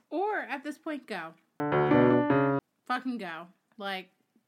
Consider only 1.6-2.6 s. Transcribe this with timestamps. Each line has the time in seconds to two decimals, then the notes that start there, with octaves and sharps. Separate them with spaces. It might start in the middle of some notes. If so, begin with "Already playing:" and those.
Already playing: D3
1.72 D2
1.91 B2 D4
2.10 D4
2.30 C#3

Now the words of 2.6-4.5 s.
Fucking go. Like,